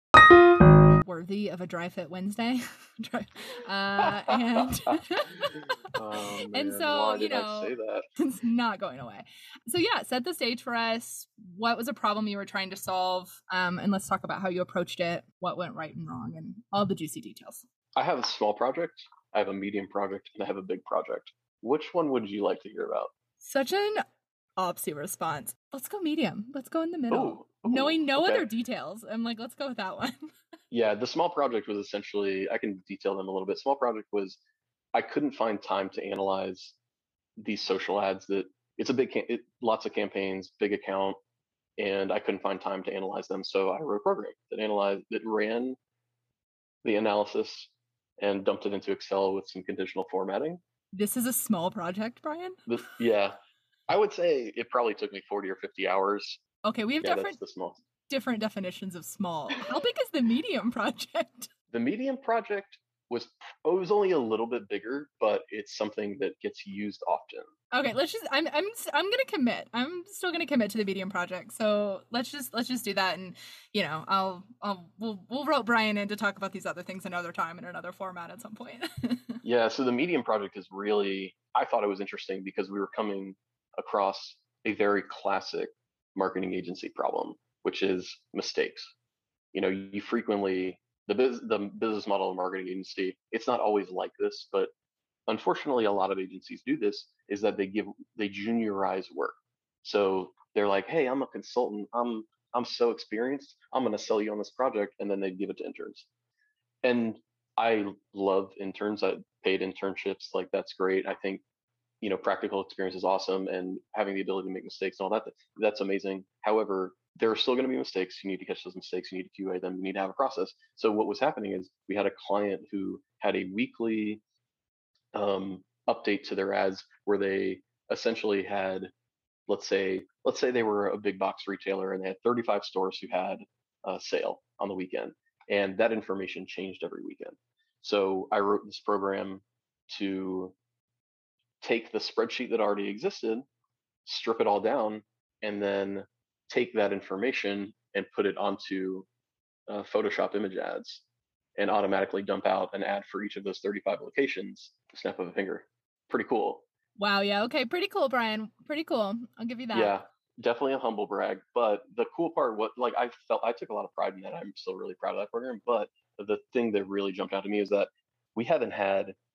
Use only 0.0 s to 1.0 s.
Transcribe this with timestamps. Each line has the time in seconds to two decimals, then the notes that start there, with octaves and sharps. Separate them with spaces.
0.14 D#6 A#6
0.30 F4
0.60 G#1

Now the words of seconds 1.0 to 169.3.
worthy of a dry fit Wednesday. uh, and, oh, and so, you know, it's not going away. So yeah, set the stage for us. What was a problem you were trying to solve? Um, and let's talk about how you approached it, what went right and wrong and all the juicy details. I have a small project I have a medium project, and I have a big project. Which one would you like to hear about? Such an opsy response. Let's go medium. Let's go in the middle. Ooh, ooh, Knowing no okay. other details, I'm like, let's go with that one. yeah, the small project was essentially, I can detail them a little bit. Small project was, I couldn't find time to analyze these social ads that it's a big, it, lots of campaigns, big account, and I couldn't find time to analyze them. So I wrote a program that analyzed, that ran the analysis and dumped it into Excel with some conditional formatting. This is a small project, Brian? This, yeah. I would say it probably took me 40 or 50 hours. Okay, we have yeah, different, different definitions of small. How big is the medium project? The medium project was it was only a little bit bigger, but it's something that gets used often. Okay, let's just I'm I'm I'm gonna commit. I'm still gonna commit to the medium project. So let's just let's just do that, and you know I'll I'll we'll we'll rope Brian in to talk about these other things another time in another format at some point. yeah, so the medium project is really I thought it was interesting because we were coming across a very classic marketing agency problem, which is mistakes. You know, you frequently the biz, the business model of marketing agency, it's not always like this, but unfortunately, a lot of agencies do this is that they give, they juniorize work. So they're like, Hey, I'm a consultant. I'm, I'm so experienced. I'm going to sell you on this project. And then they give it to interns. And I love interns. I paid internships. Like that's great. I think, you know, practical experience is awesome and having the ability to make mistakes and all that, that's amazing. However, there are still going to be mistakes. You need to catch those mistakes. You need to QA them. You need to have a process. So what was happening is we had a client who had a weekly um, update to their ads where they essentially had, let's say, let's say they were a big box retailer and they had 35 stores who had a sale on the weekend, and that information changed every weekend. So I wrote this program to take the spreadsheet that already existed, strip it all down, and then take that information and put it onto uh, Photoshop image ads and automatically dump out an ad for each of those 35 locations, snap of a finger. Pretty cool. Wow. Yeah. Okay. Pretty cool, Brian. Pretty cool. I'll give you that. Yeah. Definitely a humble brag. But the cool part, what like I felt, I took a lot of pride in that. I'm still really proud of that program. But the thing that really jumped out to me is that we haven't had